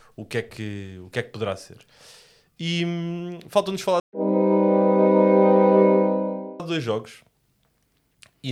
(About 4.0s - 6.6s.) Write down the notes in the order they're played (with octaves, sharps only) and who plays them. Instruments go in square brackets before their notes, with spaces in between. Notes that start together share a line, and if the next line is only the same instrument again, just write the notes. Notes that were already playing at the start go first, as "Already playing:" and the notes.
[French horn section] G3 C4 D#4 G4 B4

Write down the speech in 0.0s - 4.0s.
o que é que, o que, é que poderá ser. E hum, falta-nos falar